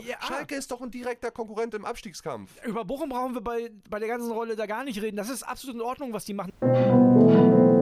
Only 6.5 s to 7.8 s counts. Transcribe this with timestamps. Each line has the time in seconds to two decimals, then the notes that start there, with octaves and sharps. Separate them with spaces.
6.62 B2 C4
6.80 C2
6.90 B3
6.98 B2
7.16 E3 A3
7.34 F#2 B3
7.52 E3 C4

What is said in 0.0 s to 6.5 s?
Ja. Schalke ist doch ein direkter Konkurrent im Abstiegskampf. Über Bochum brauchen wir bei, bei der ganzen Rolle da gar nicht reden. Das ist absolut in Ordnung, was die machen.